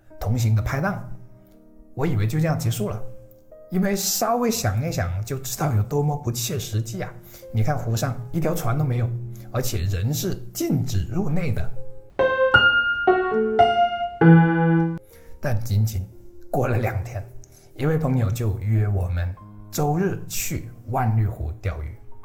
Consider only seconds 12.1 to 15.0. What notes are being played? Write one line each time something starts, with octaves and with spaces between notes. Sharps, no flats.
C5
F6
F#4
A3
F5
E3